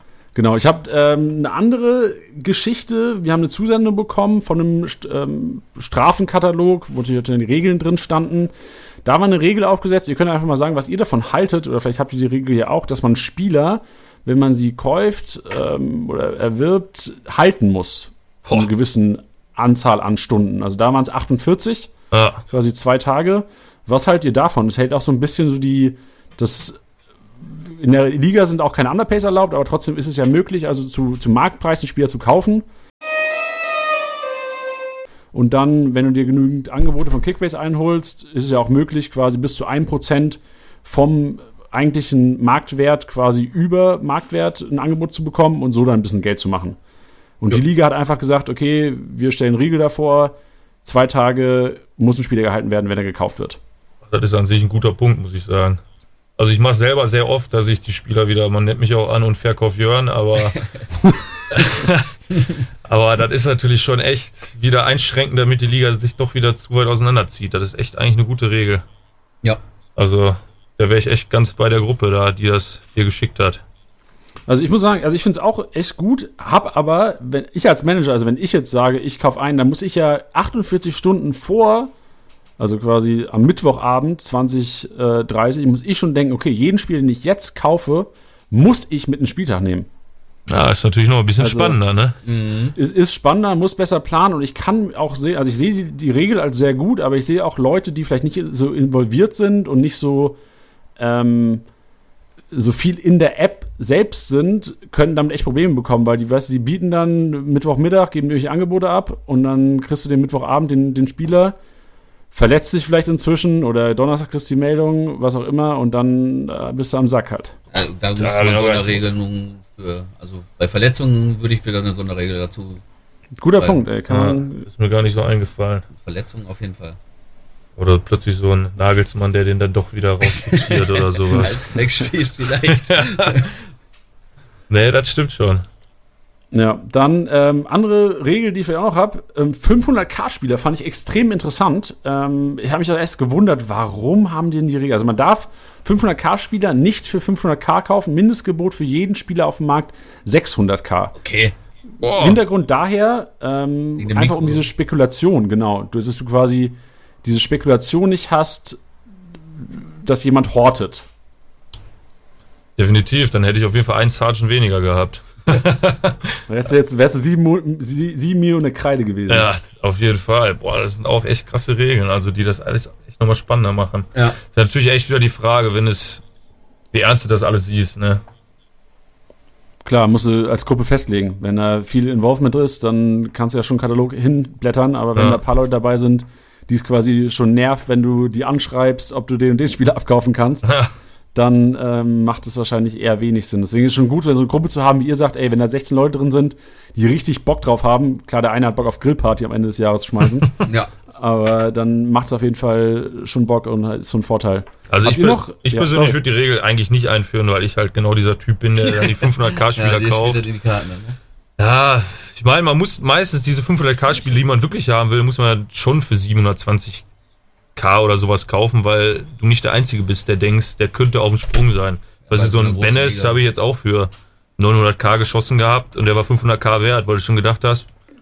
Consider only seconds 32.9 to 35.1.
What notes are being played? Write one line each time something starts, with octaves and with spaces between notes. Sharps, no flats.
D#5
E5
D#5
D5
C5